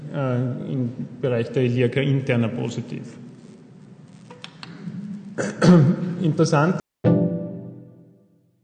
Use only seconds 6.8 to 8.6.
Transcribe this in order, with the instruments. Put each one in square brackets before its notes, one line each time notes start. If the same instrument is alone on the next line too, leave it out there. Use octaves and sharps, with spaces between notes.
[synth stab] G#2 B2 E3 F3 G3 D4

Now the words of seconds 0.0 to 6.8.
äh, im Bereich der Iliaka interner positiv. Interessant